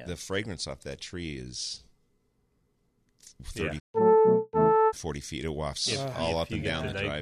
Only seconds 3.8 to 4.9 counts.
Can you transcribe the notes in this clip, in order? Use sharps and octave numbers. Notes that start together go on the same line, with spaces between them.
A2 F#3 A3 A4
B2 F#3 A3
E2 C#3 E3 A3 A4